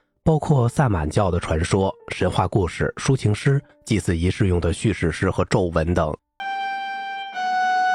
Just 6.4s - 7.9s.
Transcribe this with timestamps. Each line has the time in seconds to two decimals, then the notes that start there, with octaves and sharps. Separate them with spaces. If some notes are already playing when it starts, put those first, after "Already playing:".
Already playing: G5
7.33 F#5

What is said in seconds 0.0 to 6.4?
包括萨满教的传说、神话故事、抒情诗、祭祀仪式用的叙事诗和咒文等，